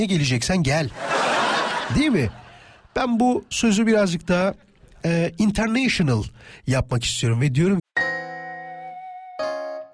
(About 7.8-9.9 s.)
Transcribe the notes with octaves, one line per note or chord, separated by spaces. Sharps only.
E3 C4 F#5 A#6
C#4 F4 D#5